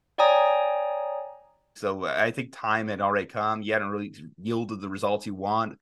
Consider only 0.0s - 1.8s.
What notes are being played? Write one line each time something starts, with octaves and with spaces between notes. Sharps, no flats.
C#5 D5 G5 G#5 A#5 D#6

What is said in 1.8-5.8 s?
So I think time had already come. You hadn't really yielded the results you want.